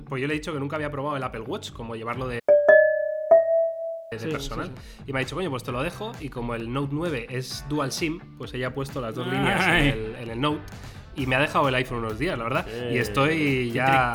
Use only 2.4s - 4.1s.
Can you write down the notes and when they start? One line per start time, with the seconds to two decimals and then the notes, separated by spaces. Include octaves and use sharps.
2.49 D5
2.69 D#5
3.31 E5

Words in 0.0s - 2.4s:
Pues yo le he dicho que nunca había probado el Apple Watch, como llevarlo de,